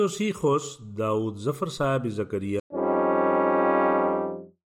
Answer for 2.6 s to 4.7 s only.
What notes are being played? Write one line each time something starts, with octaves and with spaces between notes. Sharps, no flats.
F2 F3 G3 C#4 D#4